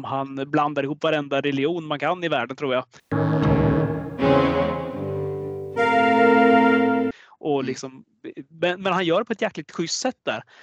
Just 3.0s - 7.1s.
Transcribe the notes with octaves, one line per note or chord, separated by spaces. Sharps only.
A2 D#3 C#4
D#1 C#2
E2 C#3 G#3 C4 C#4
G2 D3
A2 C4 A4 A#4 F5